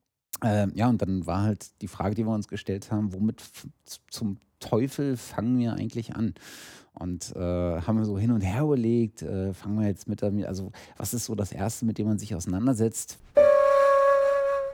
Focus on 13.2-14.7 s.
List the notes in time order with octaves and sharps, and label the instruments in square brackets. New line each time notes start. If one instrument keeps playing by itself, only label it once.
[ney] C#5 [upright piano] D5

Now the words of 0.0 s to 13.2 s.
Ähm, ja, und dann war halt die Frage, die wir uns gestellt haben, womit zum Teufel fangen wir eigentlich an? Und äh, haben wir so hin und her überlegt, äh, fangen wir jetzt mit, also was ist so das Erste, mit dem man sich auseinandersetzt?